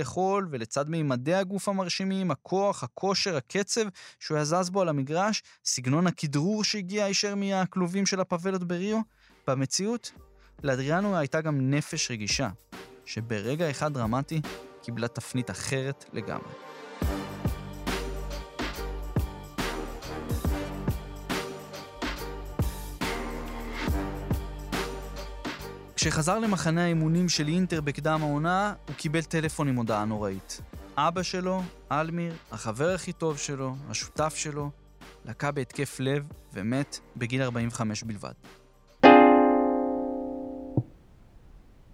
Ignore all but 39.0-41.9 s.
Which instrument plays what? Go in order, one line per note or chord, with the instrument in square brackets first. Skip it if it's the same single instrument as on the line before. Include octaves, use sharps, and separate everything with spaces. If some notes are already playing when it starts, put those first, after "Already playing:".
[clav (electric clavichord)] C4 D4 F4 G#4 C5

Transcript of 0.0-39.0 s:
יכול, ולצד מימדי הגוף המרשימים, הכוח, הכושר, הקצב שהוא היה זז בו על המגרש, סגנון הכדרור שהגיע הישר מהכלובים של הפאבלות בריו, במציאות, לאדריאנו הייתה גם נפש רגישה, שברגע אחד דרמטי קיבלה תפנית אחרת לגמרי. כשחזר למחנה האימונים של אינטר בקדם העונה, הוא קיבל טלפון עם הודעה נוראית. אבא שלו, אלמיר, החבר הכי טוב שלו, השותף שלו, לקה בהתקף לב ומת בגיל 45 בלבד.